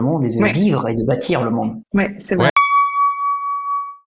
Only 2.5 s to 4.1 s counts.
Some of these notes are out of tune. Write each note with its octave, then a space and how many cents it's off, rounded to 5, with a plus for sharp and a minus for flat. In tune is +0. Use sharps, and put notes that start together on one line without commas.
C#6 +40